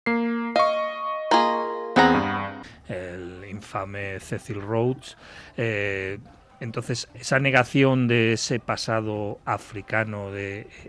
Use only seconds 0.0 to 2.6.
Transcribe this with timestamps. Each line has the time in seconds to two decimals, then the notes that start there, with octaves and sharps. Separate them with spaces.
0.06 A#3 C7
0.56 D#5 F5 C#6
1.31 A#3 F4 G#4
1.96 E2 B3 C4 G#4 F#5 A#5
2.14 G2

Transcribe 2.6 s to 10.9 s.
el infame Cecil Rhodes. Eh, entonces, esa negación de ese pasado africano, de,